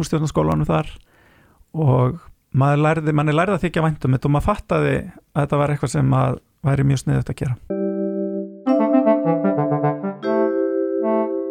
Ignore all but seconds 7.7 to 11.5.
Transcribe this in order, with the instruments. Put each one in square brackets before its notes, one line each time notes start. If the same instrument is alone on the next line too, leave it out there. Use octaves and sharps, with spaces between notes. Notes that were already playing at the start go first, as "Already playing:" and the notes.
Already playing: [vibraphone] G3 E4 G4 D5
[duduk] C4 [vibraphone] D4 C5 E5
[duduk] A3
C4
A3
E3
G3
D3
D3
D3
G3
[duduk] A3 [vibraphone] E4 G4 C5
[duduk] A3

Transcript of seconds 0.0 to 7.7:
hústjórnarskólanum þar og maður lærði, manni lærði að þykja væntum þetta og maður fattaði að þetta var eitthvað sem að væri mjög sniðut að gera.